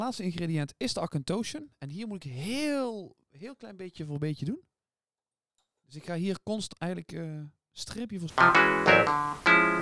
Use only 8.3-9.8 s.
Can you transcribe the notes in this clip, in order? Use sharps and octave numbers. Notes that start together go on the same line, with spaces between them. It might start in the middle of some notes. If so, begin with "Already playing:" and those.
C3 F3
E3 G#3 C#4 F#4
A1 E2 F#3 C4 A#4 E5
D3
F3 G#3 C#4 E4